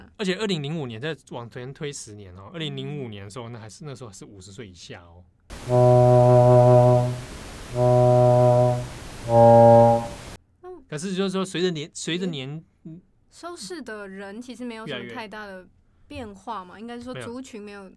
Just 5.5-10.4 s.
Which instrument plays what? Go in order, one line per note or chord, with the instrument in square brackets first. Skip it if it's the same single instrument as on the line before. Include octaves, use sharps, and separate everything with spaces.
[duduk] B2
B2
A#2